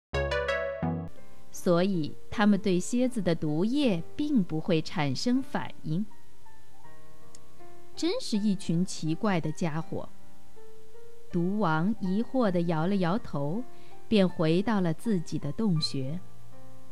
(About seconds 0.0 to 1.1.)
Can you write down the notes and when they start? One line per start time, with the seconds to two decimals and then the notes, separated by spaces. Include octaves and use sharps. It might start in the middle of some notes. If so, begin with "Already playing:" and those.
0.13 C#2 C#3 G#3 C#5
0.31 B4 D5
0.48 C#5 E5
0.82 F#2 E3 B3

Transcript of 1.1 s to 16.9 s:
所以，它们对蝎子的毒液并不会产生反应。真是一群奇怪的家伙。毒王疑惑地摇了摇头，便回到了自己的洞穴。